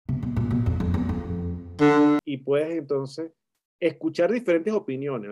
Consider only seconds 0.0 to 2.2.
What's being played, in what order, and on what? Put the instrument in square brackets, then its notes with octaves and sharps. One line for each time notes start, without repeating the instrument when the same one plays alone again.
[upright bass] C3
B2
A#2
B2
F2
F2
E2
F2
[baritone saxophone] D3